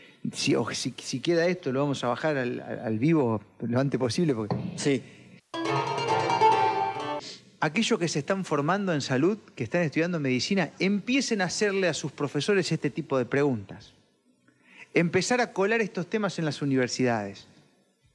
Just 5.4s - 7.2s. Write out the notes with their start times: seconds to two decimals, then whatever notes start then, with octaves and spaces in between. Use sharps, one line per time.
5.54 E4
5.65 C#3 F3 A3 A4
5.76 A#4
5.87 A#4
5.98 A#4
6.08 A2 F3 A3 A4
6.20 A#4
6.30 A#4
6.41 A4
6.52 A2 F3 A3 G4
6.95 D3 A3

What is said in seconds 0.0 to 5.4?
si, o si, si queda esto, lo vamos a bajar al, al- al vivo lo antes posible, porque Sí,